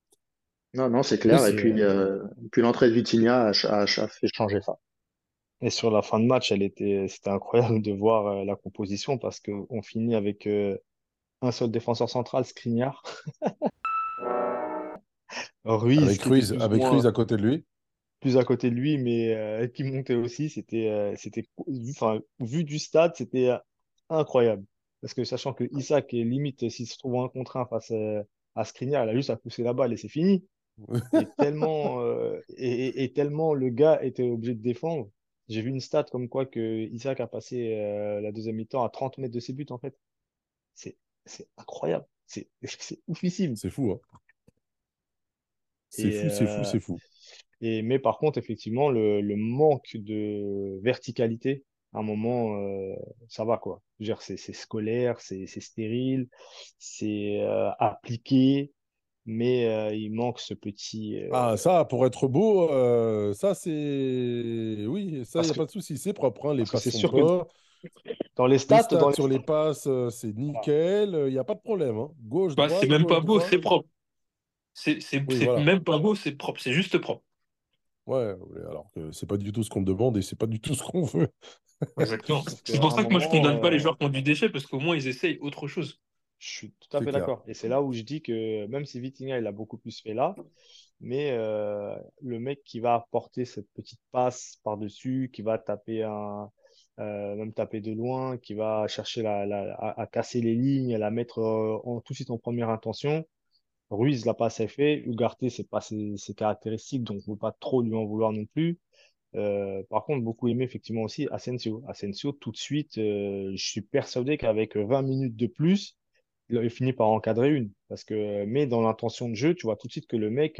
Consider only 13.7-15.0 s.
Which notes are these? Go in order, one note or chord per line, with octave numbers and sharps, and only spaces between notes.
E6
F#2 B2 G3
D#4 A4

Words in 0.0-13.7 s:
Non, non, c'est clair. et puis, euh, puis l'entrée de Vitinha a, a, fait changer ça. Et sur la fin de match, elle était, c'était incroyable de voir euh, la composition parce que on finit avec euh, un seul défenseur central, Skriniar,